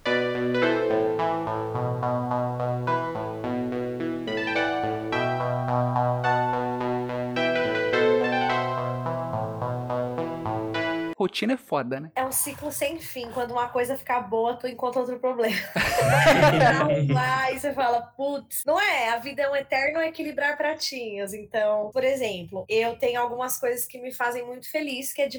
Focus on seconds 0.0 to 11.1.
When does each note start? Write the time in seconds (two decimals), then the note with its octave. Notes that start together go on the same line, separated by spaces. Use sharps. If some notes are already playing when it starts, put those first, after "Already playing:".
0.05 B2 B4 D5
0.35 B2
0.54 B4
0.62 E3 A4 C5
0.90 A2
1.19 E3
1.47 A2
1.75 B2
2.02 B2
2.31 B2
2.59 B2
2.87 E3 B4
3.15 A2
3.44 B2
3.72 B2
4.00 E3
4.27 A2 B5
4.37 A5
4.47 G5
4.55 E3 D5 F#5
4.83 A2
5.12 B2 E5 G5
5.40 B2
5.68 B2
5.96 B2
6.24 B2 F#5 A5
6.53 B2
6.80 B2
7.09 B2
7.36 E3 E5 G5
7.55 B4
7.65 A2
7.75 B4
7.93 B2 A4 C5
8.21 B2 A5
8.32 G5
8.41 F#5
8.49 B2 C5 E5
8.77 B2
9.06 E3
9.33 A2
9.61 B2
9.90 B2
10.18 E3
10.46 A2
10.74 E3 B4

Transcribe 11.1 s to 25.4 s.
Rotina é foda, né? É um ciclo sem fim. Quando uma coisa ficar boa, tu encontra outro problema. Aí você fala, putz, não é? A vida é um eterno equilibrar pratinhos. Então, por exemplo, eu tenho algumas coisas que me fazem muito feliz, que é de